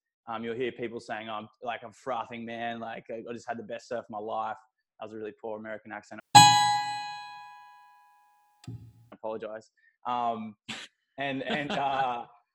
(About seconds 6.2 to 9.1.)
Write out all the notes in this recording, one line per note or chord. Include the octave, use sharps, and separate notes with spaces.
G#5 B5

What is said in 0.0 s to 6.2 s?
Um, you'll hear people saying, "I'm like I'm frothing, man. Like I just had the best surf of my life." That was a really poor American accent.